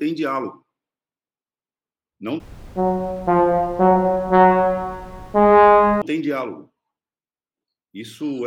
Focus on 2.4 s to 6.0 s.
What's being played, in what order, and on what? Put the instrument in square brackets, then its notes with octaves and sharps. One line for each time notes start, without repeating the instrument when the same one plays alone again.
[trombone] F#3
F3
F#3
F#3
G#3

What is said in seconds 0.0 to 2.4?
tem diálogo. Não